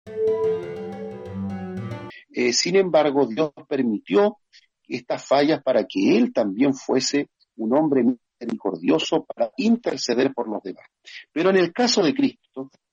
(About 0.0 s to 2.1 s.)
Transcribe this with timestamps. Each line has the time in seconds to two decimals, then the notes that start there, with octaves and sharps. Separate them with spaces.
0.07 A3
0.27 E4
0.44 F3
0.63 D3
0.76 G3
0.92 C#4
1.11 B2
1.26 G2
1.50 F#3
1.77 A#2
1.91 D4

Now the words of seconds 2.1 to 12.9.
sin embargo, Dios permitió estas fallas para que él también fuese un hombre misericordioso para interceder por los demás. Pero en el caso de Cristo,